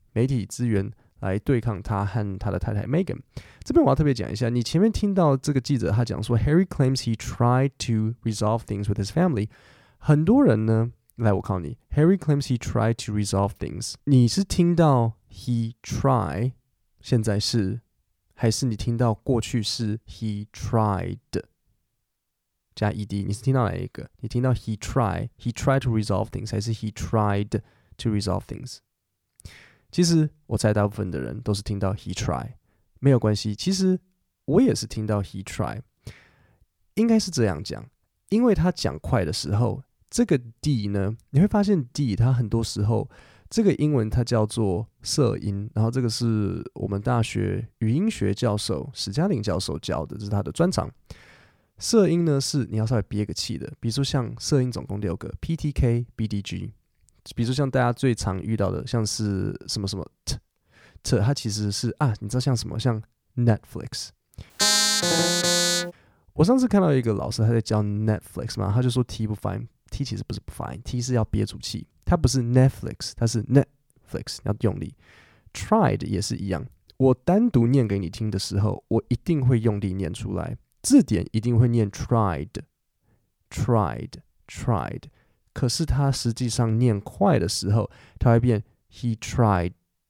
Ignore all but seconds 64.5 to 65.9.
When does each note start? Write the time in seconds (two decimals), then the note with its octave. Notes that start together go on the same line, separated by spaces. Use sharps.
64.60 G#3 C4
65.02 F3 B3
65.11 E3
65.19 F3
65.43 F3 B3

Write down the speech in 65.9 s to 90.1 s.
我上次看到一个老师他在教 Netflix 嘛，他就说 t 不发音，t 其实不是不发音，t 是要憋住气，它不是 Netflix，它是 Netflix，要用力。Tried 也是一样，我单独念给你听的时候，我一定会用力念出来，字典一定会念 tried，tried，tried。Tried, tried. 可是他实际上念快的时候，他会变 he tried，